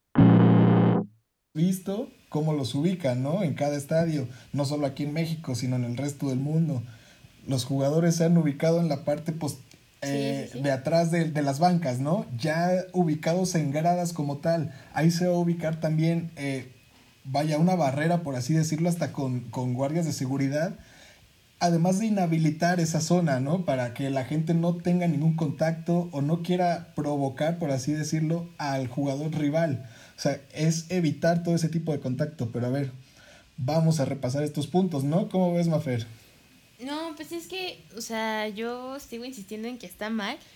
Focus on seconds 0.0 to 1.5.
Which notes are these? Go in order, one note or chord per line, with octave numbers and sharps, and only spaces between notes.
A#2 F3 G#3 C#4